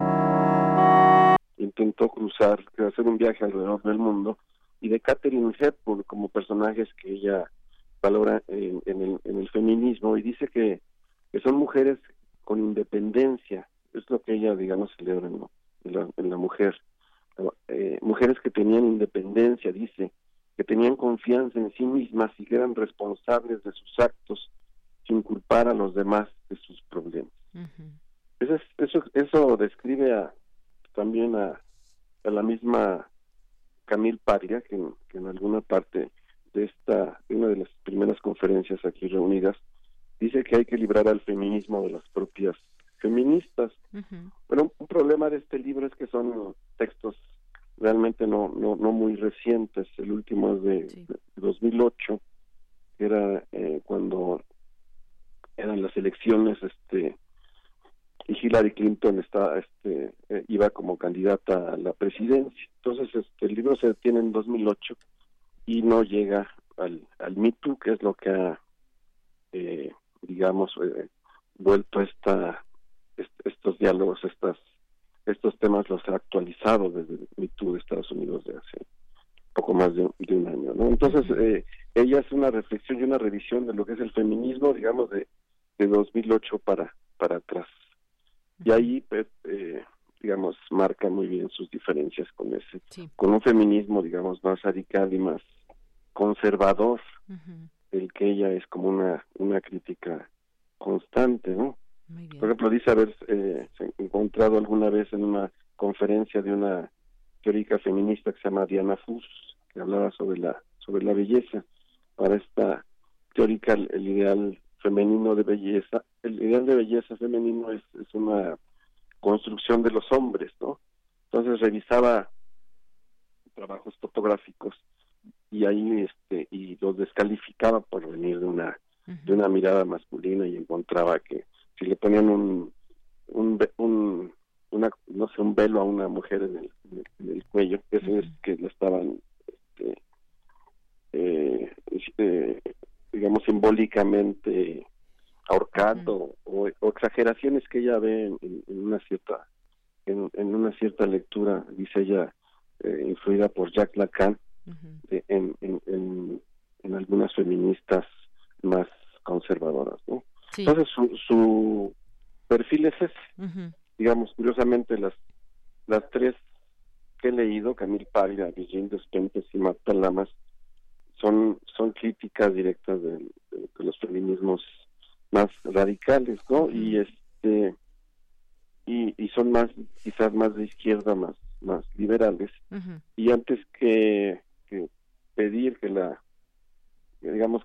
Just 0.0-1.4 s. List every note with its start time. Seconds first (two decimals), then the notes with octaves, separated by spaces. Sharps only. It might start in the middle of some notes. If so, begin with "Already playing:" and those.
Already playing: D#3 F#3 C#4 E4
0.76 F#4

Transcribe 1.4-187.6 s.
intentó cruzar hacer un viaje alrededor del mundo y de Catherine Hepburn como personajes que ella valora en, el, en el, feminismo y dice que, que, son mujeres con independencia, es lo que ella, digamos, celebra en, la, en la, mujer. Eh, mujeres que tenían independencia, dice, que tenían confianza en sí mismas y que eran responsables de sus actos sin culpar a los demás de sus problemas. eso, eso, eso describe a, también a, a la misma Camille Paria, que, en alguna parte de esta, de una de las primeras conferencias aquí reunidas, dice que hay que librar al feminismo de las propias feministas. Pero un, problema de este libro es que son textos realmente no, no, no muy recientes. El último es de, 2008, que era eh, cuando eran las elecciones este y Hillary Clinton está este eh, iba como candidata a la presidencia entonces este el libro se detiene en 2008 y no llega al al Me Too que es lo que ha eh, digamos eh, vuelto esta estos diálogos estas estos temas los ha actualizado desde el Me Too de Estados Unidos de hace poco más de, un año no entonces eh, ella hace una reflexión y una revisión de lo que es el feminismo digamos de de 2008 para para atrás. Y ahí pues, eh, digamos marca muy bien sus diferencias con ese con un feminismo digamos más radical y más conservador el que ella es como una una crítica constante no por ejemplo dice haber eh, encontrado alguna vez en una conferencia de una teórica feminista que se llama Diana Fuss que hablaba sobre la sobre la belleza para esta teórica el ideal femenino de belleza. El ideal de belleza femenino es, es una construcción de los hombres, ¿no? Entonces revisaba trabajos fotográficos y ahí este y los descalificaba por venir de una de una mirada masculina y encontraba que si le ponían un un, un una no sé un velo a una mujer en el, en el cuello eso es que lo estaban este, eh, eh, digamos, simbólicamente ahorcando o, exageraciones que ella ve en, una cierta en, una cierta lectura dice ella eh, influida por Jacques Lacan en, en, en, algunas feministas más conservadoras ¿no? Entonces su, su perfil es ese. Digamos curiosamente las las tres que he leído Camille Paglia, Virginia Despentes y Marta Lamas son son críticas directas de, los feminismos más radicales no y este y, y, son más quizás más de izquierda más más liberales. Y antes que, que, pedir que la digamos